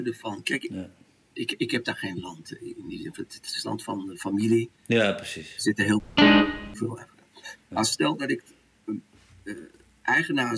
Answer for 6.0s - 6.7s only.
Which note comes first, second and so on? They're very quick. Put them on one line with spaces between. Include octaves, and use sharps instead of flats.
D4 G#3 D#4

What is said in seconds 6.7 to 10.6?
veel uit. Maar stel dat ik eh, eigenaar